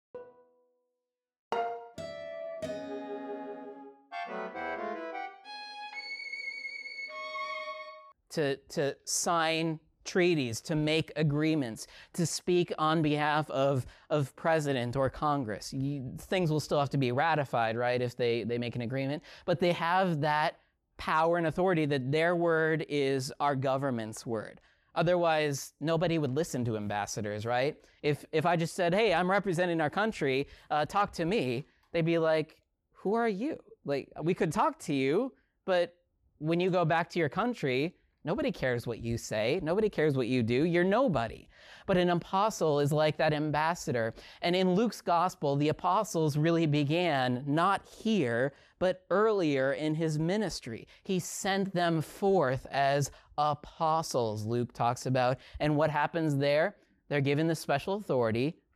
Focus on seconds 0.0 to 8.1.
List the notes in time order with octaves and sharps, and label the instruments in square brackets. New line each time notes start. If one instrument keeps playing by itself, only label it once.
[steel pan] B4
[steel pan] A#4 F5 [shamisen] A#5
[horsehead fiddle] D5 [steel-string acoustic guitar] E5
[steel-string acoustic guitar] B3 D#5 [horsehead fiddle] C#4 G#4
[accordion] F5 G5 A5 C#6 D6 G6
F#3 G3 A3 B3 B4
E2 E3 E4 G4 C5 F#5
G#3 A3 F4
E4 B4
G4 F#5 G5
[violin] G#5
C#7
D#5 C#6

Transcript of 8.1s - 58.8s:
to, to sign treaties, to make agreements, to speak on behalf of, of president or Congress. You, things will still have to be ratified, right, if they, they make an agreement, but they have that power and authority that their word is our government's word. Otherwise, nobody would listen to ambassadors, right? If, if I just said, hey, I'm representing our country, uh, talk to me, they'd be like, who are you? Like, we could talk to you, but when you go back to your country, Nobody cares what you say. Nobody cares what you do. You're nobody. But an apostle is like that ambassador. And in Luke's gospel, the apostles really began not here, but earlier in his ministry. He sent them forth as apostles, Luke talks about. And what happens there? They're given the special authority